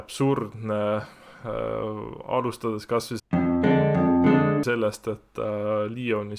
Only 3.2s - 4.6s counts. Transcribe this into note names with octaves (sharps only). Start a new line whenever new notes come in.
F2
D3 G#3 D4
F2
D3 G#3 D4